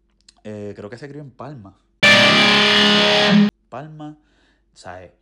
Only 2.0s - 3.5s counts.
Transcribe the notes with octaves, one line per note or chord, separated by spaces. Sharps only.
G#3 D5